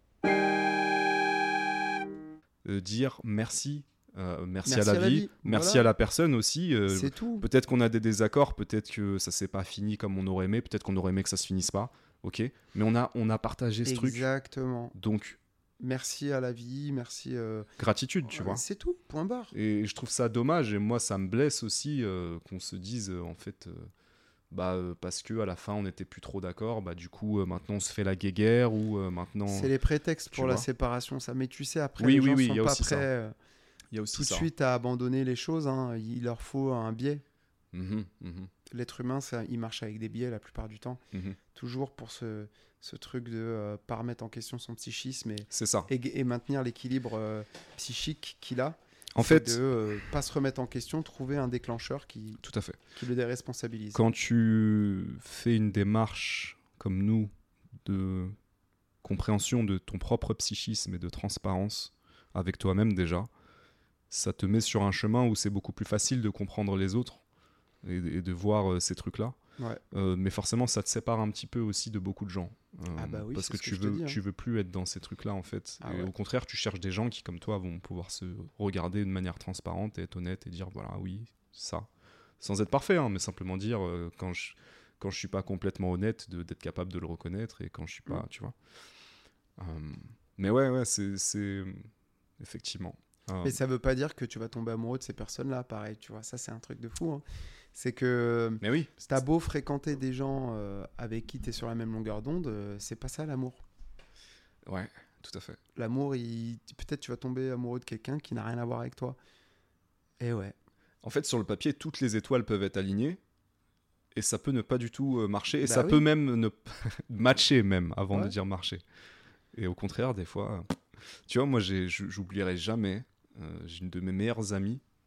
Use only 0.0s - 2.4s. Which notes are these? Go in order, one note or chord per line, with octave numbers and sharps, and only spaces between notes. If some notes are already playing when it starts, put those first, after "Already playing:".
D#3 G3 G5 G#5 C7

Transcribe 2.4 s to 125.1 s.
euh, dire merci, euh, merci, Merci à la vie, merci voilà. à la personne aussi. euh, C'est tout. peut-être qu'on a des désaccords, peut-être que ça s'est pas fini comme on aurait aimé, peut-être qu'on aurait aimé que ça se finisse pas, ok. Mais on a, on a partagé ce truc, Exactement. donc Merci à la vie, merci. euh, gratitude, tu vois. C'est tout, point barre. Et je trouve ça dommage, et moi ça me blesse aussi euh, qu'on se dise euh, en fait, bah parce que à la fin on n'était plus trop d'accord, bah du coup maintenant on se fait la guéguerre ou maintenant C'est les prétextes pour la séparation, ça. Mais tu sais, après, Oui, les oui, gens oui, sont y a pas aussi prêts il y a aussi tout de suite à abandonner les choses. hein. Il leur faut un biais. Mhm, mhm, L'être humain, ça, il marche avec des biais la plupart du temps. mhm. Toujours pour ce, ce truc de euh, pas remettre en question son psychisme et, ça. et, et maintenir l'équilibre euh, psychique qu'il a. En fait, de euh, pas se remettre en question, trouver un déclencheur qui, tout à fait. qui le déresponsabilise. Quand tu fais une démarche comme nous de compréhension de ton propre psychisme et de transparence avec toi-même déjà, ça te met sur un chemin où c'est beaucoup plus facile de comprendre les autres et, et de voir euh, ces trucs-là. Ouais. Euh, mais forcément, ça te sépare un petit peu aussi de beaucoup de gens. Euh, Ah bah oui, parce que que tu te veux, dis, hein. tu veux plus être dans ces trucs-là en fait. Ah et ouais. au contraire, tu cherches des gens qui, comme toi, vont pouvoir se regarder de manière transparente et être honnête et dire voilà, oui, ça. Sans être parfait, hein, mais simplement dire euh, quand je quand je suis pas complètement honnête, de- d'être capable de le reconnaître et quand je suis pas, Mm. tu vois. Mais ouais, ouais, c'est c'est- effectivement. Mais ça veut pas dire que tu vas tomber amoureux de ces personnes-là, pareil, tu vois. Ça, c'est un truc de fou. hein. C'est que mais oui, t'as beau fréquenter des gens euh, avec qui t'es sur la même longueur d'onde, euh, c'est pas ça l'amour. ouais, tout à fait. L'amour, il... peut-être tu vas tomber amoureux de quelqu'un qui n'a rien à voir avec toi. Et ouais. En fait, sur le papier, toutes les étoiles peuvent être alignées et ça peut ne pas du tout euh, marcher et Bah ça oui. peut même ne matcher même avant de dire marcher. Et au contraire, des fois, euh, tu vois, moi, j'oublierai jamais. euh, j'ai une de mes meilleures amies